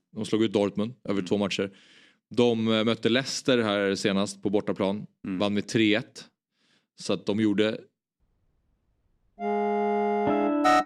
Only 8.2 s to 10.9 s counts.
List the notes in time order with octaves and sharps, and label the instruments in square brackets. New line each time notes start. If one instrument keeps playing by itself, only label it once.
[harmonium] G#3 F5
[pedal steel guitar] D4 E4 E5
[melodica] D#5 F#5 E6